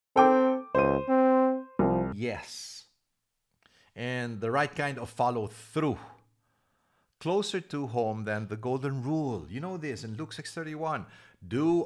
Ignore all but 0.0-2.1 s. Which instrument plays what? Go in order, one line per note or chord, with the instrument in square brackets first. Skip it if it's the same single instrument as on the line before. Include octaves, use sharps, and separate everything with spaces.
[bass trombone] C4 [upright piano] A4 G5 D6
[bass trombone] C#2 [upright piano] C5 D#7
[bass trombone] C4
[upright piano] C2 [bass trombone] F3